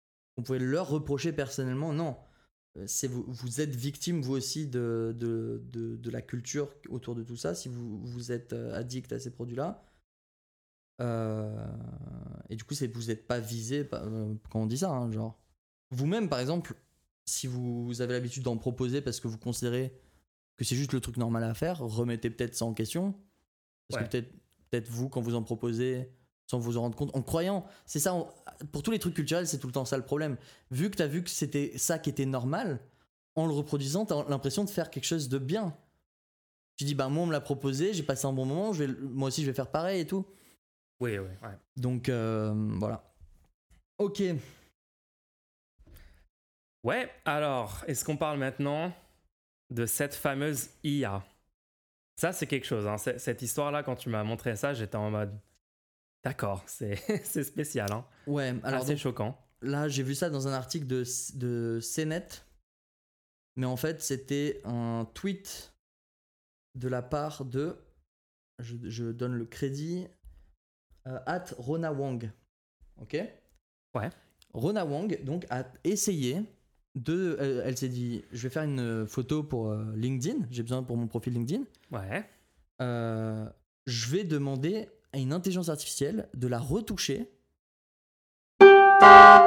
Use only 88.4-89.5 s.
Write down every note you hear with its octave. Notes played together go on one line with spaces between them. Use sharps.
G4 G6
G#3 G4 F5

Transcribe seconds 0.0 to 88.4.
qu'on pouvait leur reprocher personnellement. Non. Euh, C'est vous, vous êtes victime, vous aussi, de, de, de, de la culture autour de tout ça, si vous, vous êtes euh, addict à ces produits-là. Euh, et du coup, c'est vous n'êtes pas visé par- euh, quand on dit ça, hein, genre. Vous-même, par exemple, si vous avez l'habitude d'en proposer parce que vous considérez que c'est juste le truc normal à faire, remettez peut-être ça en question. Parce Ouais. que peut-être peut-être vous, quand vous en proposez, sans vous en rendre compte, en croyant, c'est ça, on- pour tous les trucs culturels, c'est tout le temps ça le problème. Vu que t'as vu que c'était ça qui était normal, en le reproduisant, t'as l'impression de faire quelque chose de bien. Tu dis, bah moi on me l'a proposé, j'ai passé un bon moment, je vais, le- moi aussi je vais faire pareil et tout. Oui, oui, ouais. Donc euh, voilà. Ok. Ouais, alors, est-ce qu'on parle maintenant de cette fameuse IA Ça, c'est quelque chose. Hein. Cette histoire-là, quand tu m'as montré ça, j'étais en mode. D'accord, c'est c'est spécial. Hein. Ouais, alors donc, choquant. là j'ai vu ça dans un article de, de CNET. Mais en fait, c'était un tweet de la part de. Je, je donne le crédit. euh, at Rona Wang. Ok? Ouais. Rona Wang, donc, a essayé de. Elle, elle s'est dit je vais faire une photo pour euh, LinkedIn. J'ai besoin pour mon profil LinkedIn. Ouais. Euh, je vais demander à une intelligence artificielle de la retoucher